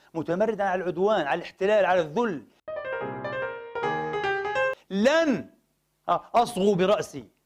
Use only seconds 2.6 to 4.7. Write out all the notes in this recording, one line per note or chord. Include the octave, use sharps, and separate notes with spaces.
D#5
D5
C5
A#4
C2 A#2 G3 C4 G#4
D5
C5
A#4
A#4
D#2 D#3 A#3 G#4
G#4
G4
G#4
C5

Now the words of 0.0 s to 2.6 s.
متمردا على العدوان على الاحتلال على الذل.